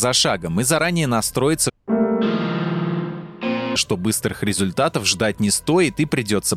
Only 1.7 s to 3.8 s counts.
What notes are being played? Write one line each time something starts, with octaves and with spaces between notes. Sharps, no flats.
G3 A3 A#3
D#3 F3 G#3
A#2 C4